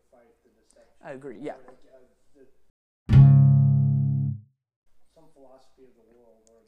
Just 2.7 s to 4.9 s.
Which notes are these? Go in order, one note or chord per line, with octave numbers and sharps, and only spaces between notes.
G#2 C#3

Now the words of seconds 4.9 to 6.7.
some philosophy of the world or